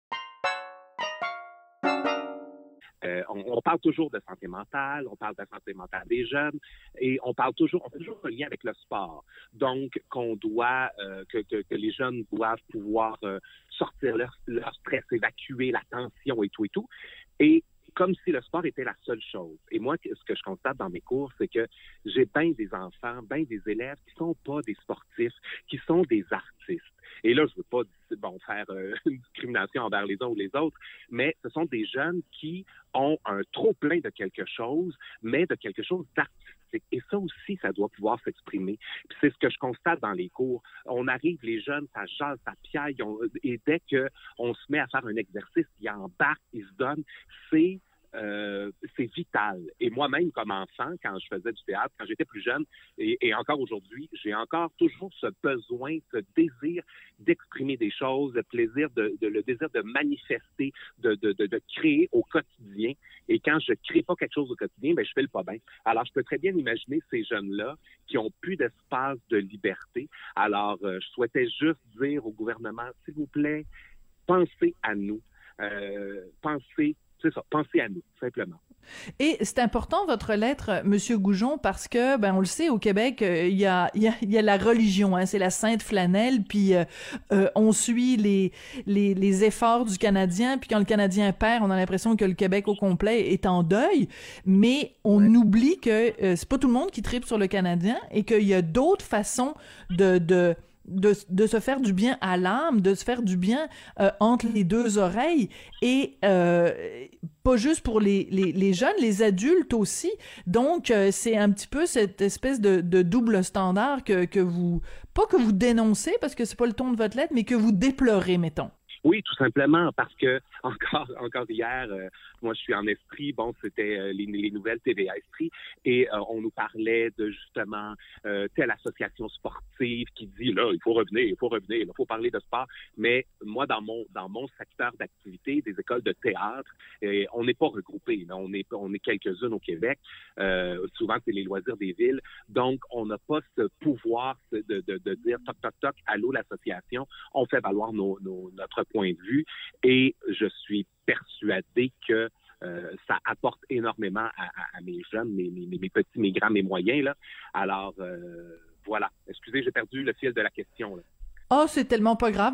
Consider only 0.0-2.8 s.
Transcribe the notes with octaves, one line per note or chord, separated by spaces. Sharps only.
A#5 C6
C#5 F#5 A5 C6 E6
D#5 A#5 B5
F5 C#6
C#4 D4 F#4 F5 A5 E6
D4 A#4 E5 F5 A#5 D#6